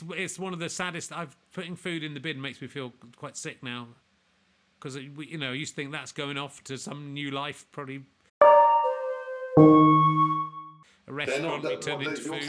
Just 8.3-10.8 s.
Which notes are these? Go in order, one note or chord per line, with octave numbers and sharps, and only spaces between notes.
D5 A#5
C5
D#3 C#6